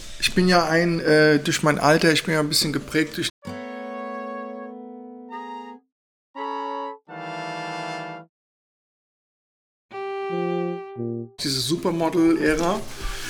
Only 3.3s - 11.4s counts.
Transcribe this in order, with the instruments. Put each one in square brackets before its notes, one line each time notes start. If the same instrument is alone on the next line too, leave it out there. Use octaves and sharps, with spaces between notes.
[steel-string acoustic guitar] A3 B3 A#4 [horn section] C#5
[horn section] G#4 A#5
C#4 A4 C#5 A#5 B5
D#3 E3 G3 A3 F5 A5
[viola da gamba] G4
[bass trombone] F3
A#2